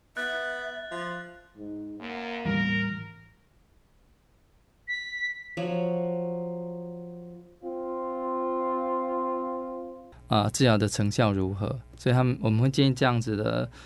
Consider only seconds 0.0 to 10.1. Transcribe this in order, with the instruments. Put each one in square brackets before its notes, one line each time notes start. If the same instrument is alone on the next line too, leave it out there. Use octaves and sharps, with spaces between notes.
[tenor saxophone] B3 [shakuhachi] E5 [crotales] F#6 A6
[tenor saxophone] F3
[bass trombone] G#2
[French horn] F#2 [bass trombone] A#3
[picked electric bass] A2 E3 G3 [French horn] A#4
[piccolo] B6
[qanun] F3 F#3 C#5
[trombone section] C4 F4